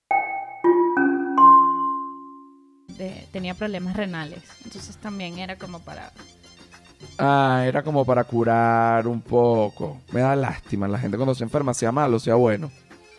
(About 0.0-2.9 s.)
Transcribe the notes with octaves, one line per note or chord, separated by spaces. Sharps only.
G5
F4
C#4
C6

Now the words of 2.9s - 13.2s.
de, tenía problemas renales. Entonces también era como para... Ah, era como para curar un poco. Me da lástima la gente cuando se enferma, sea malo, sea bueno.